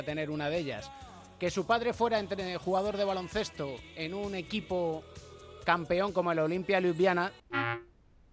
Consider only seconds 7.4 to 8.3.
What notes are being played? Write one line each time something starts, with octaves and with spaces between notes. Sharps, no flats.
A#2 C#4